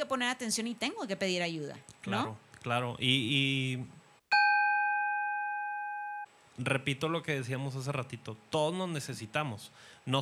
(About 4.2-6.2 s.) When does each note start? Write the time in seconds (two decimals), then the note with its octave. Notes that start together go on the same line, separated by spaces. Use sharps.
4.32 G#5 G6 D#7